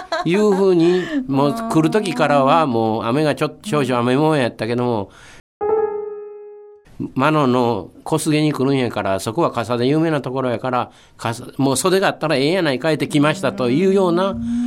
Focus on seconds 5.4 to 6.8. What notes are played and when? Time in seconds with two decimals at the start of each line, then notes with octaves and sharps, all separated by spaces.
5.61 G#4
5.69 A4
5.77 G#4